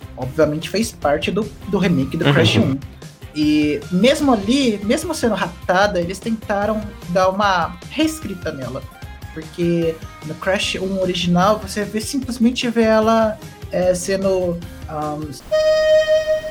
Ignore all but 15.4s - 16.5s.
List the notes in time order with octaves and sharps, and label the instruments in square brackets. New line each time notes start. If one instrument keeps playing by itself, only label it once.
[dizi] D#5